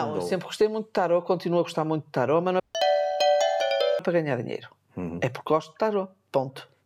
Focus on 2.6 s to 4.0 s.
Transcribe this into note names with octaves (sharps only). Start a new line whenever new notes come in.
E5
D5 F#5
D5 F#5
E5 G5
C#5 E5
C#5
B4 D5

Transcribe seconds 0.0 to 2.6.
Não, eu sempre gostei muito de tarot, continuo a gostar muito de tarot, mas não